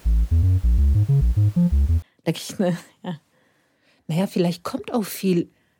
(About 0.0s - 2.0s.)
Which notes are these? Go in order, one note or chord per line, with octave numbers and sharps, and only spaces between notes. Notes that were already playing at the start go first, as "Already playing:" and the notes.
A1
E2
F#2
A#1
C#2
G#2
C#3
A#1
G#2
F3
C#2
E2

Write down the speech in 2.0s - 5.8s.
Denke ich, ne, ja. Naja, vielleicht kommt auch viel